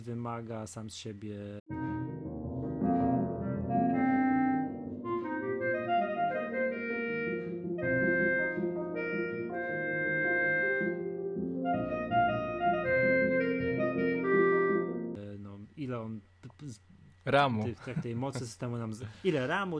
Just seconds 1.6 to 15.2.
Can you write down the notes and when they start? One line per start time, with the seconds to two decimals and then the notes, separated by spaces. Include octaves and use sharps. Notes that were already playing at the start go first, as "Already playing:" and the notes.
1.69 F1 D#4
1.87 F1
2.07 D#3
2.25 D#2
2.44 F1
2.62 D#3
2.81 F2 A#3
3.00 F1
3.18 F2
3.37 F1 G3
3.56 F1
3.65 A#3
3.74 F2
3.88 A#3
3.93 G1 C4
4.11 G2
4.30 D#3
4.48 D#3
4.66 G1
4.86 G1
5.03 A#2 F4
5.22 C4 D#4
5.41 A#2 G4
5.60 A#2 C5
5.74 A#2 D#5
5.87 F5
5.97 G3 D#5
6.08 D#5
6.16 D#3 F5
6.30 C5
6.34 A#3 D#5
6.52 A#3 C5
6.71 A#3 A#4
6.90 A#3
7.08 D#3
7.27 F3
7.46 F3
7.64 F3
7.78 D#5
7.82 C2 C5
8.02 F3
8.20 F3
8.38 D#4
8.57 F3
8.76 D#4
8.94 D#4 A#4
9.13 F3
9.32 A#2
9.49 F4 C5
9.69 D#3
9.87 D#3
10.05 D#3
10.24 F4
10.42 D#3
10.62 G4
10.81 F3
10.99 G4
11.17 G4
11.36 F2
11.55 C4
11.65 F5
11.73 A#1 D#5
11.91 A#3 D#5
12.10 A#1 F5
12.28 A#1 D#5
12.48 A#2
12.60 F5
12.66 F3
12.73 D#5
12.84 F1 C5
13.02 F2
13.21 F2
13.30 C5
13.40 C4 A#4
13.58 F1 A#4
13.77 F3 D#5
13.95 F2 A#4
14.14 D#4
14.24 G4
14.33 F3
14.52 D#4
14.70 F3
14.88 A#3